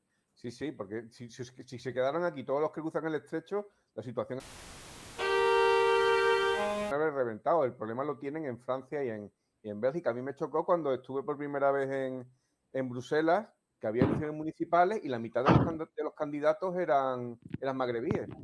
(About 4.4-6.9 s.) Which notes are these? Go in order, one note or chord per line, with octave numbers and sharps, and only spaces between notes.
G4 A#4
G#3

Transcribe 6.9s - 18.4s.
habría reventado. El problema lo tienen en Francia y en, en Bélgica. A mí me chocó cuando estuve por primera vez en, en Bruselas que había elecciones municipales y la mitad de los, candidatos eran, magrebíes.